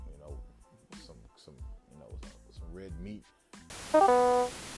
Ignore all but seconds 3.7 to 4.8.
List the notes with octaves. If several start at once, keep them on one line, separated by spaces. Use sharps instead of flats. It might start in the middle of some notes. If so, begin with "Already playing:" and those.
D#4
G4
B3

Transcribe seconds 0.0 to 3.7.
you know, some some you know some, some red meat